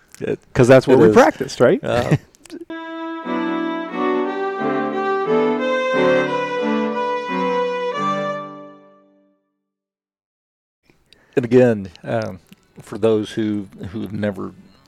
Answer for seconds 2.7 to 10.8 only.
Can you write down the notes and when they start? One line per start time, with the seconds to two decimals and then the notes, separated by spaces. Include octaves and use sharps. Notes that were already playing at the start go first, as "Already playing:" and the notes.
Already playing: E4
3.26 F#3 B3 D4 E4
3.92 F#3 B3 D4 F#4
4.27 G4
4.60 D3 A3 C4
4.93 G4
5.27 E3 B3 D4 A4
5.60 C5
5.93 D3 F#3 C4
6.28 B4
6.61 D3 A3 D4
6.94 B4
7.28 F#3 C4
7.95 D3 G3 D4 D5